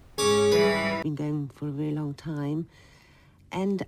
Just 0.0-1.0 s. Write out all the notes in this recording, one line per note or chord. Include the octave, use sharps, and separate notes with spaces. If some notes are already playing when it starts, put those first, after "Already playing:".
G#2 C#4 G#4 C#5 D6
E3 G3 B4